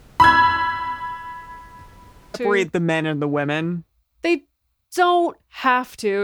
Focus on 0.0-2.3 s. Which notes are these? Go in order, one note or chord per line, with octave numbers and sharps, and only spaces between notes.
B5 E6 G#6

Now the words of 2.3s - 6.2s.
separate the men and the women? They don't have to.